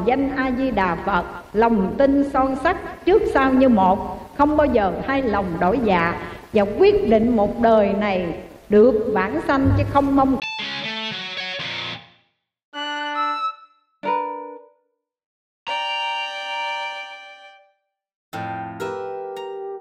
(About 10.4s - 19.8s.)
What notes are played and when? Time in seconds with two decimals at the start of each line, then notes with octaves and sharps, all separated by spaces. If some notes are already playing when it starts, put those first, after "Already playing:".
10.44 A5
10.60 G#3 C#4
10.86 A3
11.12 F#3
11.38 C#5 F#5
11.60 F2 A#2
12.75 D4 F#6
13.16 E6
14.03 D4 A#4 B4
15.68 D5 G5 A#5
18.33 F2 A2 G5
18.80 G4 A#4 B4 E5
19.36 A#5